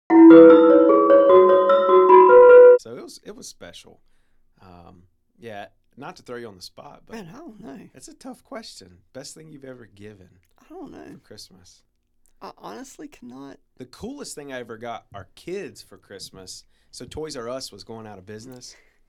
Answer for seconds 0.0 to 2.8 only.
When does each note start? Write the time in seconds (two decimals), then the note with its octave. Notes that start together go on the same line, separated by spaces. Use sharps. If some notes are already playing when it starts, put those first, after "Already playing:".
0.10 E4 F#5
0.30 B4 D#6
0.50 D#4 E6
0.70 C#5
0.89 G#4
1.10 C#5
1.29 F#4 D#6
1.49 C#5 D#6
1.69 C#5 E6
1.89 F#4 D#6
2.09 F#4 B5
2.29 B4
2.49 B4